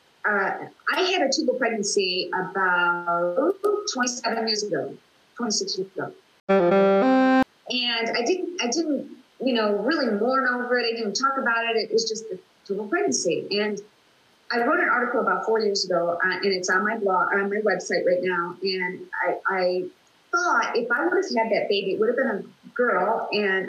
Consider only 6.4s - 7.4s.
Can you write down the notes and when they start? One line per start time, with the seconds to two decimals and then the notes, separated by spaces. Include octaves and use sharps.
6.49 G3
6.60 F3
6.71 G3
7.02 C4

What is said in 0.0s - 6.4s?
uh, I had a tubal pregnancy about 27 years ago, 26 years ago,